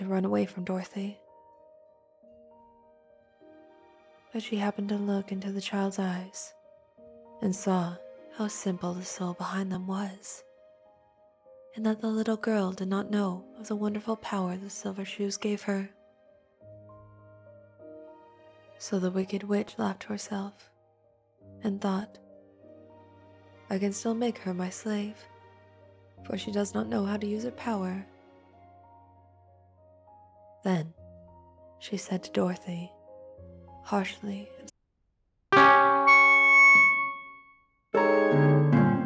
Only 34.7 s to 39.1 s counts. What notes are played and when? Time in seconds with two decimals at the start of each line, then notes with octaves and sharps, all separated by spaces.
35.52 C#4 G4
36.07 C#6
37.95 G#3 D#4 G4 A4 C#5 A#5
38.31 D3 B3
38.73 G2 A#2 C4 C#4